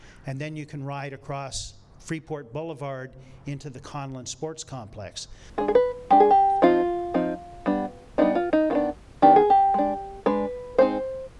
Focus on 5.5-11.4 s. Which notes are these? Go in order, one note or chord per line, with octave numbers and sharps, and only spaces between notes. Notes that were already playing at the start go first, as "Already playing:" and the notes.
G#3 D4 G#4
G#4
B4
G#3 D4 G4
G#4
G4
F3 C4 D#4 F4
F3 C4 D#4
G3 B3 D4
G3 B3 D4 D#4
F4
D#4
D#3 B3 D4 F4
D#3 B3 D4 G4
G#4
G4
G#3 D4
G#3 D4 B4
G#3 C4 D#4 C5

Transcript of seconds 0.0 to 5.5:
And then you can ride across Freeport Boulevard into the Conlin Sports Complex.